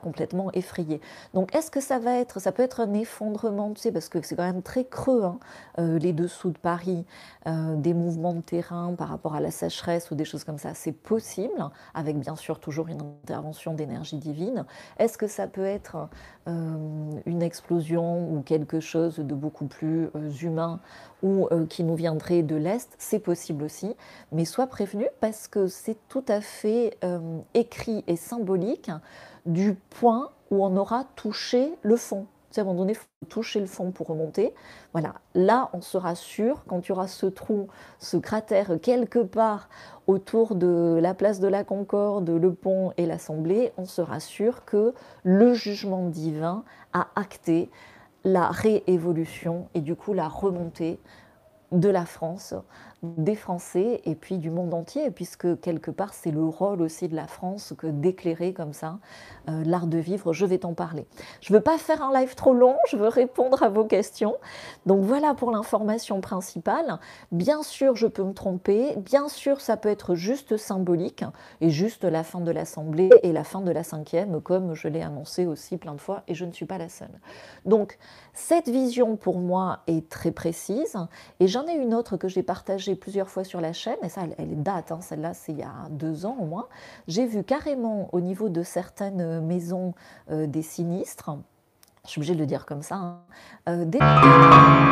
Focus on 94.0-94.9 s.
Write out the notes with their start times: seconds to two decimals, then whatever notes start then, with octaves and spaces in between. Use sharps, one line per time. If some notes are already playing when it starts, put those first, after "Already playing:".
Already playing: D2
94.17 D#6
94.22 C#3 E3 C6 D6
94.42 D6
94.51 D2 C#6 D#6